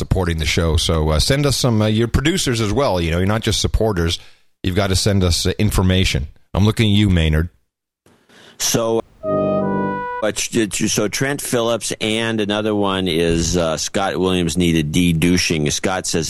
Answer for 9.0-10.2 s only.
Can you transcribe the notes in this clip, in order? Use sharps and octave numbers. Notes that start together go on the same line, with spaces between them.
G1 G2 D#3 G3 D#5
B4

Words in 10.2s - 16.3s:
uh, tr- tr- so Trent Phillips and another one is uh, Scott Williams needed de-douching. Scott says